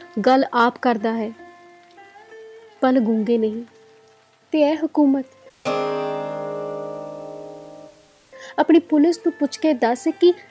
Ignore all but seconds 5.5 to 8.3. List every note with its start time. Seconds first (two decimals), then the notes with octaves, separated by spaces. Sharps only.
5.65 D#3 G#3 C4 D4